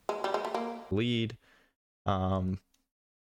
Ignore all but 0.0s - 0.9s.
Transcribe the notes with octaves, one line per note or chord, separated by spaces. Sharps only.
G#3
G3
G#3
A3
A#3